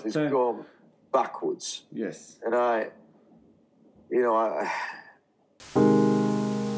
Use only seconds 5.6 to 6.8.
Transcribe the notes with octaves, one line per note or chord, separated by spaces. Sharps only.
C3 D#3 G#3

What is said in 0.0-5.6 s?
He's turn. gone backwards. Yes. And I, you know, I,